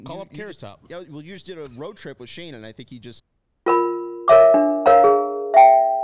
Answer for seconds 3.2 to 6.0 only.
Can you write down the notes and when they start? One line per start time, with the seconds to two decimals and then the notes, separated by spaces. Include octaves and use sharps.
3.66 F4 A#4 B5
4.28 A#4 C#5 E5 D6
4.54 D4
4.86 A#4 C#5 F5 A#5
5.04 G#4
5.54 E5 G5